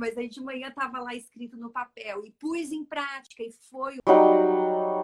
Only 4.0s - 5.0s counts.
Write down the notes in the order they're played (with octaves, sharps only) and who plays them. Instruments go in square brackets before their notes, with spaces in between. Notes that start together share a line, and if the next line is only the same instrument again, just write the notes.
[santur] F#3 G3 D#4 F#5